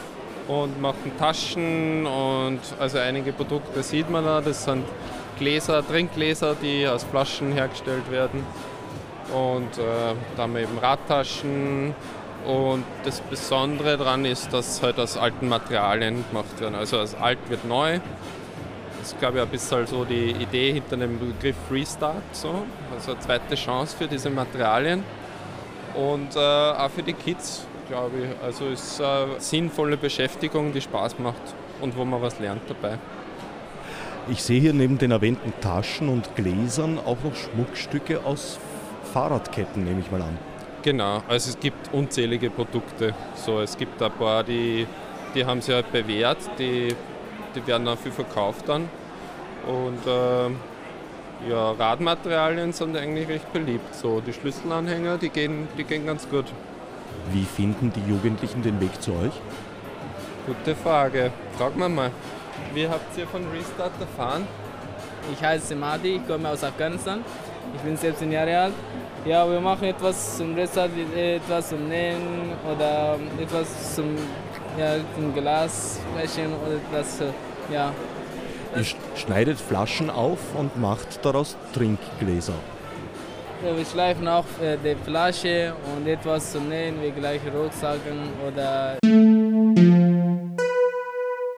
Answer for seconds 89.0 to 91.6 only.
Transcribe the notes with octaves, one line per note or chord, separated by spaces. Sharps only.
A3
F3
B4